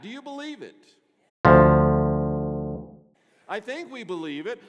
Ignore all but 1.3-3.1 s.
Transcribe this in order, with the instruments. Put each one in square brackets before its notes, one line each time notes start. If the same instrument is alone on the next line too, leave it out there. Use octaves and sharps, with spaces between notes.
[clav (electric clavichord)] D2 F3